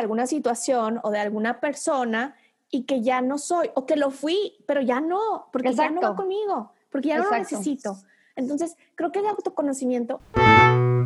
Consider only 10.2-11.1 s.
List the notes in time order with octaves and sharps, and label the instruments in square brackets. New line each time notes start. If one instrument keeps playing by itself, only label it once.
[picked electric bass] B2 [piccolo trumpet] A4
[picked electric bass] A2
B2